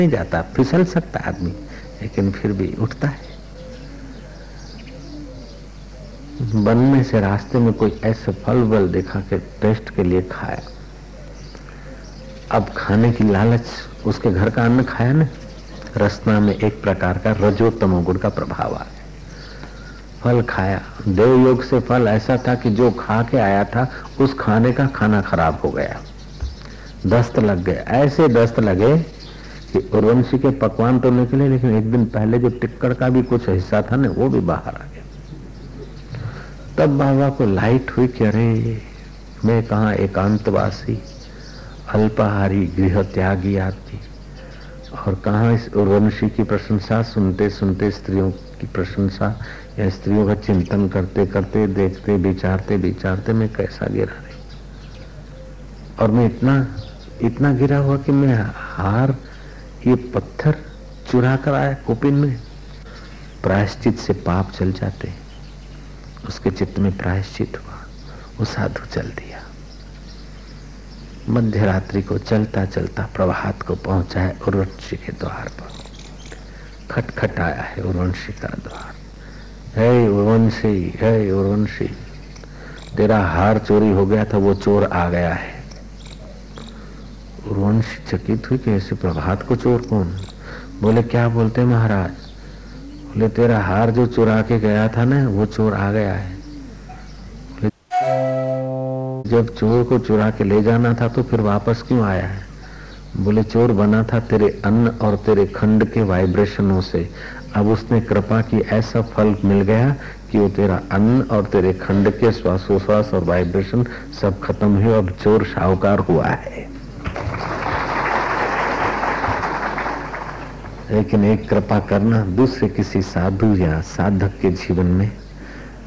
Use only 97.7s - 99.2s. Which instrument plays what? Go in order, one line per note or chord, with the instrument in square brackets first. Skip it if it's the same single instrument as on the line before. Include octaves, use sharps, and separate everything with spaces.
[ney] F#5
[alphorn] C3 [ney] E5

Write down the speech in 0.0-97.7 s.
नहीं जाता? फिसल सकता आदमी, लेकिन फिर भी उठता है। वन में से रास्ते में कोई ऐसे फल बल देखा के टेस्ट के लिए खाया अब खाने की लालच उसके घर का अन्न खाया ना? रसना में एक प्रकार का रजोत्तम गुण का प्रभाव आ गया फल खाया। देव योग से फल ऐसा था कि जो खा के आया था, उस खाने का खाना खराब हो गया। दस्त लग गए। ऐसे दस्त लगे कि उर्वंशी के पकवान तो निकले, लेकिन एक दिन पहले जो टिक्कड़ का भी कुछ हिस्सा था ना, वो भी बाहर आ गया। तब बाबा को लाइट हुई कि अरे, मैं कहा एकांतवासी, अल्पाहारी गृह त्यागी आदमी और कहा इस उर्वंशी की प्रशंसा? सुनते सुनते स्त्रियों की प्रशंसा, या स्त्रियों का चिंतन करते करते, देखते, विचारते विचारते मैं कैसा गिरा रही? और मैं इतना इतना गिरा हुआ कि मैं हार, ये पत्थर चुरा कर आया कुपिन में। प्रायश्चित से पाप चल जाते। उसके चित्त में प्रायश्चित हुआ। वो साधु चल दिया। मध्य रात्रि को चलता चलता प्रभात को पहुँचा है उर्वशी के द्वार पर। खटखट आया है उर्वंशी का द्वार। हे उर्वंशी, है उर्वंशी, तेरा हार चोरी हो गया था, वो चोर आ गया है। उर्वंशी चकित हुई कि ऐसे प्रभात को चोर कौन? बोले, क्या बोलते महाराज? बोले, तेरा हार जो चुरा के गया था ना, वो चोर आ गया है। बोले,